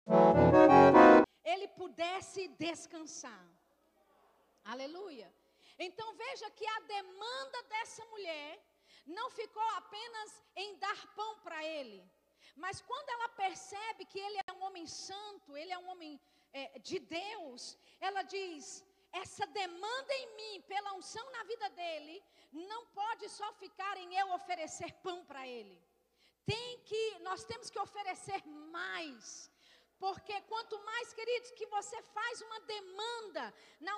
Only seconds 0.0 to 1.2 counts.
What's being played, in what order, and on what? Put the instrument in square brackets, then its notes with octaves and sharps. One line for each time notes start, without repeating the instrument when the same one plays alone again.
[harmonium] E3 F#3 A3
F2 B2 E3 D4
D#4 F#4 C#5
F#2 C#3 C#4 F#4 G5
A#3 C4 D#4 F4 F#4 B4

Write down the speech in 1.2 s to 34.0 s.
ele pudesse descansar. Aleluia. Então veja que a demanda dessa mulher não ficou apenas em dar pão para ele, mas quando ela percebe que ele é um homem santo, ele é um homem é, de Deus, ela diz: essa demanda em mim, pela unção na vida dele, não pode só ficar em eu oferecer pão para ele. Tem que, nós temos que oferecer mais. Porque quanto mais, queridos, que você faz uma demanda na